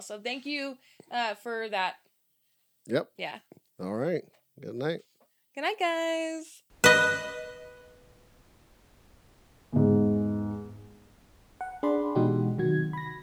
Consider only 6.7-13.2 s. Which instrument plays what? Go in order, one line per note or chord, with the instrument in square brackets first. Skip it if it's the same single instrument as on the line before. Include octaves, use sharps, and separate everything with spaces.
[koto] B4 D#5
[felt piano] E2 G#2
[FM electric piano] F#5
D4 G#4 D5 B5 C6
B2 E3 G#3 D#4 F#4 G4
C3 D#3 F#3 F#4 G#6
B5 A#6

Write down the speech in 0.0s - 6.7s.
So thank you uh, for that. Yep. Yeah. All right. Good night. Good night, guys.